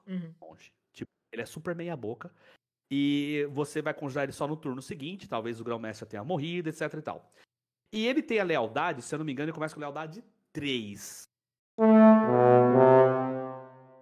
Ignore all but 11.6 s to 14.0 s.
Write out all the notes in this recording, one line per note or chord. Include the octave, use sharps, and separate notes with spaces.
A3
B2
C3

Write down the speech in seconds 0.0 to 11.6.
Uhum. Tipo, ele é super meia boca. E você vai conjurar ele só no turno seguinte, talvez o grão-mestre tenha morrido, etc e tal. E ele tem a lealdade, se eu não me engano, ele começa com lealdade 3.